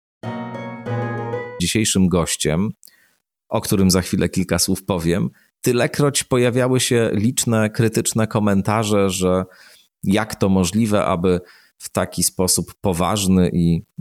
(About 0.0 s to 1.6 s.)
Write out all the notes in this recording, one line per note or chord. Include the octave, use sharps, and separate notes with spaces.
B2 F#3 A#3 D#5
C#5
A#2 G#3 B3 B4
G#4
A#4
B4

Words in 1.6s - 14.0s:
dzisiejszym gościem, o którym za chwilę kilka słów powiem, tylekroć pojawiały się liczne krytyczne komentarze, że jak to możliwe, aby w taki sposób poważny i,